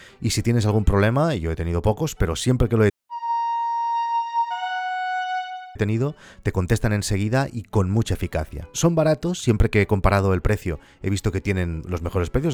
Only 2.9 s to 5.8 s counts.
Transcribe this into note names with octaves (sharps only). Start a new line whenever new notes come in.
A#5
F#5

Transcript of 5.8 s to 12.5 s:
tenido, te contestan enseguida y con mucha eficacia. Son baratos, siempre que he comparado el precio he visto que tienen los mejores precios,